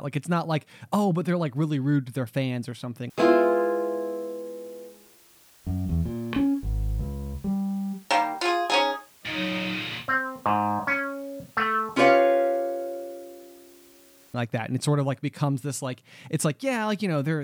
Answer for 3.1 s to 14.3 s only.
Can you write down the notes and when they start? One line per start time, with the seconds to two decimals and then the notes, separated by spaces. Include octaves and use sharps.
3.18 G#3 B3 E4 F4
5.67 F#2
5.89 E2
6.05 A#2
6.36 C#4
6.63 G#1
6.99 C#2
7.44 G3
8.10 D#3 G3 A#3
8.41 F4 G#4
8.70 C#4 D#4 G#4
9.25 A#2 C#3 F#3 D#4
10.08 C4
10.46 G#2
10.87 C#4
11.57 A3
11.96 C#4 F4 G4 B4 C#5 F5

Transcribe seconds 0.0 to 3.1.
Like it's not like oh but they're like really rude to their fans or something